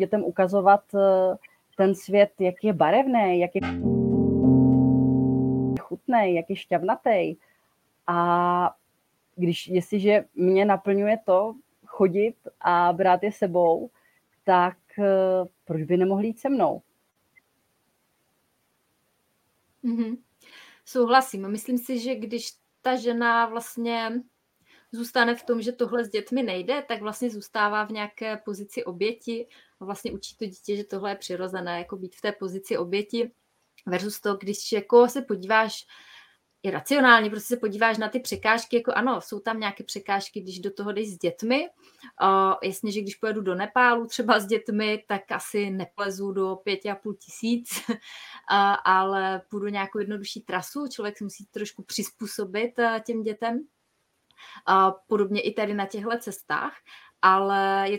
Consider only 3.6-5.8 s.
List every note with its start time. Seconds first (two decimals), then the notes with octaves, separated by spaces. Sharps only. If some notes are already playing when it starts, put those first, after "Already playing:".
Already playing: F2
3.81 C3 G3 A#3
4.13 F2
4.43 C3 G3 A#3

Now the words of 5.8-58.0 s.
chutný, jak je šťavnatý. A když, jestliže mě naplňuje to chodit a brát je sebou, tak eh, proč by nemohli jít se mnou? Mm-hmm. Souhlasím. Myslím si, že když ta žena vlastně zůstane v tom, že tohle s dětmi nejde, tak vlastně zůstává v nějaké pozici oběti a vlastně učí to dítě, že tohle je přirozené, jako být v té pozici oběti versus to, když jako se podíváš i racionálně, prostě se podíváš na ty překážky, jako ano, jsou tam nějaké překážky, když do toho jdeš s dětmi. Uh, jasně, že když pojedu do Nepálu třeba s dětmi, tak asi neplezu do pěti a půl tisíc, uh, ale půjdu nějakou jednodušší trasu, člověk se musí trošku přizpůsobit uh, těm dětem. Uh, podobně i tady na těchto cestách ale je